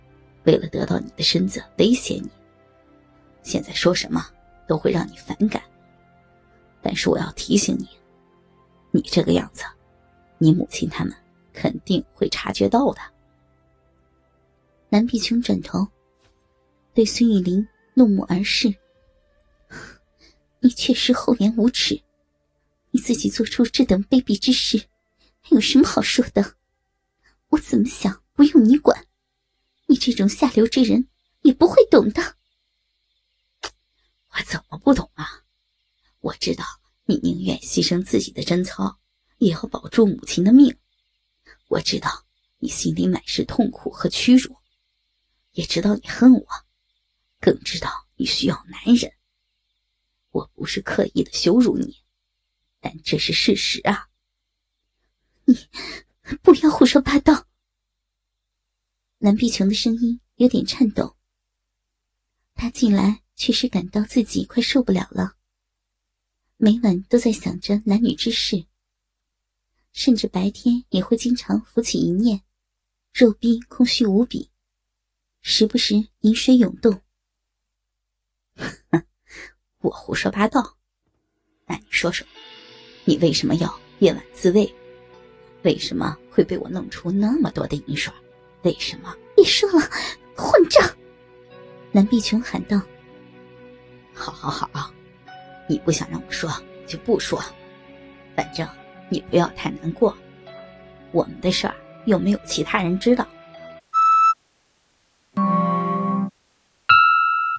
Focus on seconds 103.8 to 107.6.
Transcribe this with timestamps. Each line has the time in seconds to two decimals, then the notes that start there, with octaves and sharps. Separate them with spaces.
103.94 E6
105.37 C3 F3 G3 C#6
106.89 E6 F6